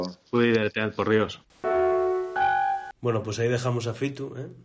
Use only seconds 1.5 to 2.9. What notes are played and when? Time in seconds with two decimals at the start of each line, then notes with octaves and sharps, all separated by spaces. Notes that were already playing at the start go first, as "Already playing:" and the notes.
1.64 F#4 A4 E5 F#5
2.36 G5 G#5 F#6